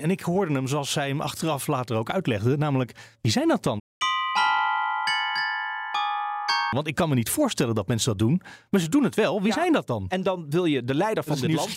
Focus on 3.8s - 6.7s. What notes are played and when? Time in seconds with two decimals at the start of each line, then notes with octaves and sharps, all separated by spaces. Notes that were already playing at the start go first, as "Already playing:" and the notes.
4.01 C6 D#6 B6 D7 F#7
4.35 G#5 A5 B5 F6 B6 G7
5.07 G#6 A6 C#7 F#7
5.36 G#6 A6
5.94 G#5 D6 D#6
6.48 A#5 C#6 G6 G#6 C#7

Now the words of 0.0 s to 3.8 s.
En ik hoorde hem zoals zij hem achteraf later ook uitlegde. Namelijk, wie zijn dat dan?